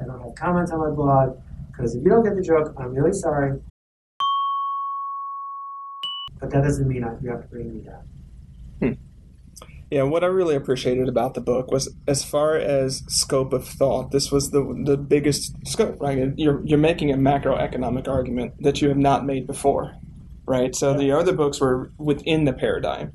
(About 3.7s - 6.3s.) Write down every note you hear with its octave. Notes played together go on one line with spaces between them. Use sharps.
C#6
F#7